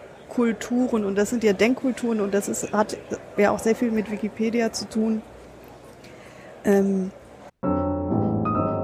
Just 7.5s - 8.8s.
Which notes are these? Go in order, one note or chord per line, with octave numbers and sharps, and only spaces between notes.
F2 D3 F#3 E6
A1 G#2 E3 G3
D#6
G#1 G#2 D#3 F#3 E6